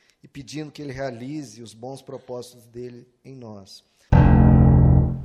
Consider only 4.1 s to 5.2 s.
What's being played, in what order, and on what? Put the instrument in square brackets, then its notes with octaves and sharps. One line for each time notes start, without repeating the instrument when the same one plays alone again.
[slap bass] F1 D2